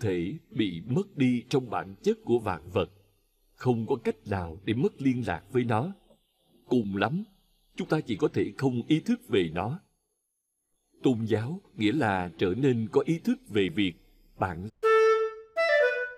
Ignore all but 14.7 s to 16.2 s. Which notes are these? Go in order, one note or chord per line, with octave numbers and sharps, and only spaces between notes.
A4
E5
D5
B4